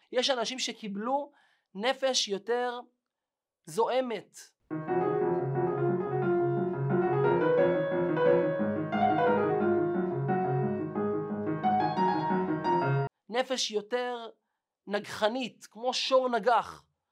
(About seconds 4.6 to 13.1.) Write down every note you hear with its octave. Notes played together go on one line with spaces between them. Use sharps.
D#3
F2 F#4
D#3 G#4
F#4
F2
C#3
F2 F#4
G#4
C#3
F4
F#2
G#4
C#3
F#4
F#2 F4
C#3
F#2
C#3
F#2 F4
F#4
C#3
G#4
F2 A#4
D#3 B4
F2 C#5
D#3
F2
D#3
B4
F2 C#5
D#3
G#2
D#3
G#2 F5
F#5
D#3 F5
B4
G#2 A#4
G#4
D#3
F#4
G#2 F4
D#3
F#2
C#3
F#2 F#4
C#3
G#2
D#3
G#2 G#4
D#3
G#2
D#3
G#2 F#5
D#3 G#5
F#2 A#5
G#5
D#3
A#5
F#2
D#3
F2 A#5
C#3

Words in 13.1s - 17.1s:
נפש יותר נגחנית, כמו שור נגח.